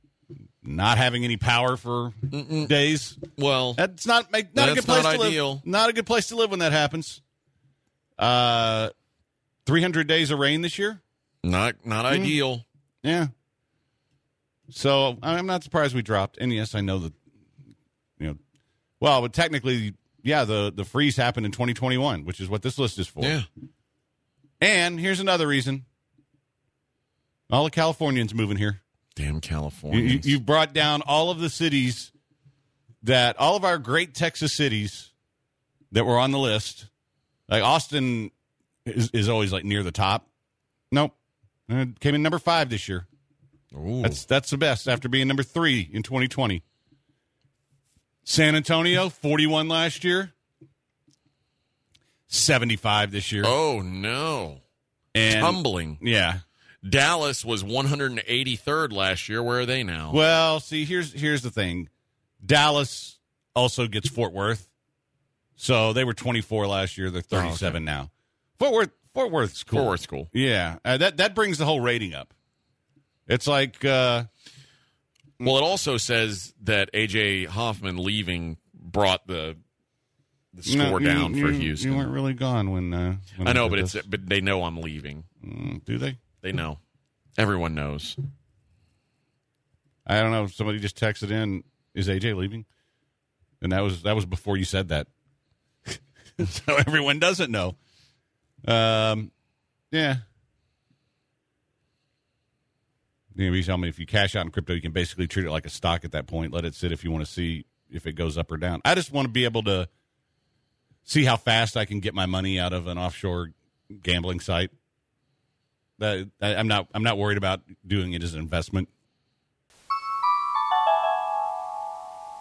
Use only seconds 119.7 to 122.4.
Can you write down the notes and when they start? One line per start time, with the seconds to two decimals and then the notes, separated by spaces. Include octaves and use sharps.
119.90 C#6 E6
120.23 B5 D6
120.54 A5 C#6
120.71 F#5 A5
120.87 E5 G#5
121.03 E5 G#5